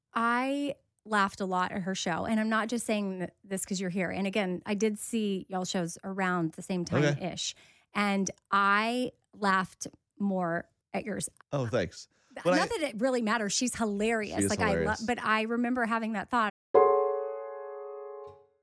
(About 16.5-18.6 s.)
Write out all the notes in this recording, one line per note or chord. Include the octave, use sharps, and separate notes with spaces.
G#4 A4 C#5 F#5 C6